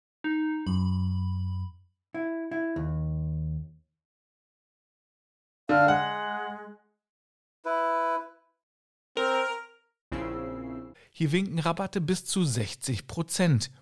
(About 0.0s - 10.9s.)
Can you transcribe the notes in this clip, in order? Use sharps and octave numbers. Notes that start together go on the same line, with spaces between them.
D#4
F#2 B5
E4
E4
D#2
D3 F5
G#3 F#5
E4 B4
C4 A#4
A#1 C#3 C4 E4 E6 C7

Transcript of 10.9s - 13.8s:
Hier winken Rabatte bis zu 60 Prozent.